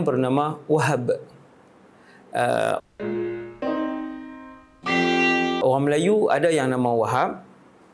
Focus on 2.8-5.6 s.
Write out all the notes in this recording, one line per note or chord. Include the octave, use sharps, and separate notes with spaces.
A#2 G#3
C4 D#4
F2 G4 D6 B6 C7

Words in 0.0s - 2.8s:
bernama Wahab. Uh,